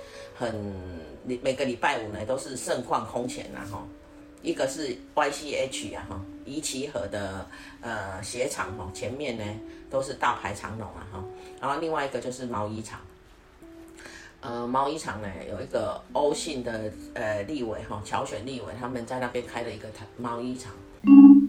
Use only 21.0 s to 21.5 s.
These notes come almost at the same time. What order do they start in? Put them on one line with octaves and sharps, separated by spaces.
G#3 C#4 D4